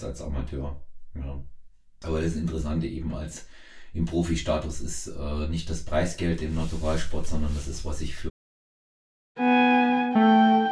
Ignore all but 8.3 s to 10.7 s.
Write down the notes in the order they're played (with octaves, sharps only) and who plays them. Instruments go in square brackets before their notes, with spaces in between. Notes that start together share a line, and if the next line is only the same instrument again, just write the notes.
[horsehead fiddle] B3 G#5
[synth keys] A3 [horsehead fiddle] G5